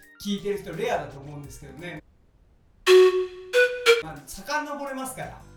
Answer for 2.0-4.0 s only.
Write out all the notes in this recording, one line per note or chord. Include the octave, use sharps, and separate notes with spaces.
F#4
B4
A#4